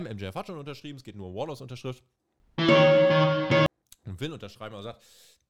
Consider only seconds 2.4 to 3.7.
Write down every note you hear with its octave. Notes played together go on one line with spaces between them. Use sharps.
E3
D#3 C#5
D#3
D#3 C#5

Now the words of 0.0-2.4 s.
MJF hat schon unterschrieben, es geht nur um Wardlows Unterschrift.